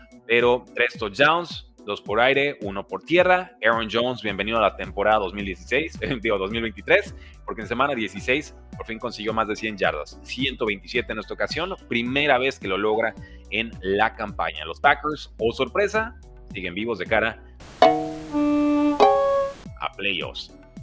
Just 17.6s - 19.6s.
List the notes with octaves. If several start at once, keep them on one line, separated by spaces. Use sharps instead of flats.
D#3 E5 F#5
D4
G#4 C#5 G5